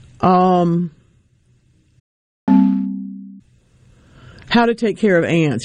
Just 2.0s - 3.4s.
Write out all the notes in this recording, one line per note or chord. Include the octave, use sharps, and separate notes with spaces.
G3 A#3 C4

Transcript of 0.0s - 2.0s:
Um,